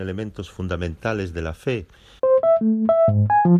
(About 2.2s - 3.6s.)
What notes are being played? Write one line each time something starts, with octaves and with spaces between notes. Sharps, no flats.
C5
E5
A3
E5
G#2
G#5
F3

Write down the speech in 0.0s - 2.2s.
elementos fundamentales de la fe.